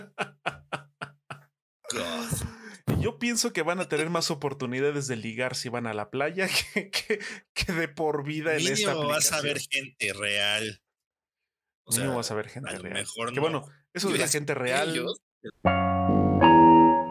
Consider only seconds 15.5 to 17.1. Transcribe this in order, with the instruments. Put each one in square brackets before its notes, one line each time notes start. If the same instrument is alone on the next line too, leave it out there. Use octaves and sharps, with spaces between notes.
[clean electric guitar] F#2 C#5 F5
[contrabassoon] G1
[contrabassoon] E2 [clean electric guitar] C#5 G#5 A#5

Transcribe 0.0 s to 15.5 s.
God. Y yo pienso que van a tener más oportunidades de ligar si van a la playa que, que- que de por vida en esta Mínimo vas a aplicación. ver gente real. O sea, vas a ver gente a real. mejor que no. bueno, eso de la gente real, ellos,